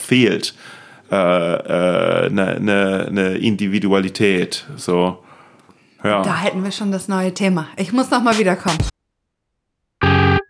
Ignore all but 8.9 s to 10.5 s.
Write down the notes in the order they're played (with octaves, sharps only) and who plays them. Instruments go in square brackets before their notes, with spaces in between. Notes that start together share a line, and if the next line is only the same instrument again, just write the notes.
[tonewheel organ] F#2 C#3 [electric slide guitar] G4 G#4